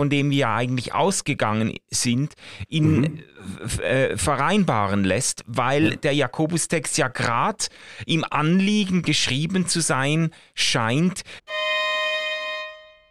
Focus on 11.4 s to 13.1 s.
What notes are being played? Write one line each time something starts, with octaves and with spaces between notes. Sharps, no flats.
D#5 C6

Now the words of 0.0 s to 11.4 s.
von dem wir eigentlich ausgegangen sind, in mhm. Äh, vereinbaren lässt, weil der Jakobus-Text ja gerade im Anliegen geschrieben zu sein scheint,